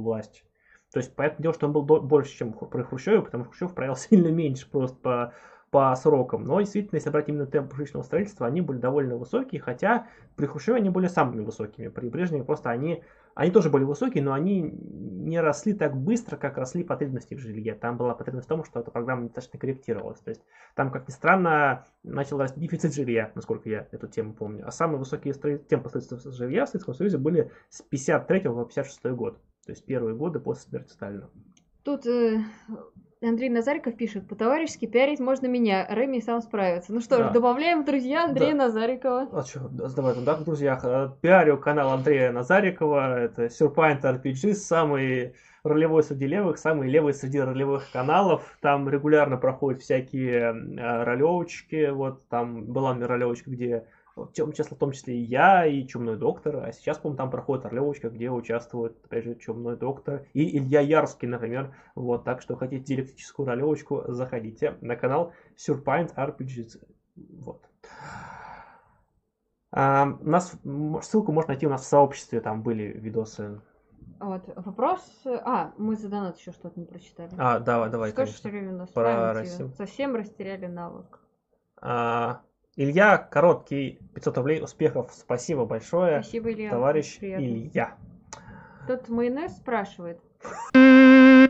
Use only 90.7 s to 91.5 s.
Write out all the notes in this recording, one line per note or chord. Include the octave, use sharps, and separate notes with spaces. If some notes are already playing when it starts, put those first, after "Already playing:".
C4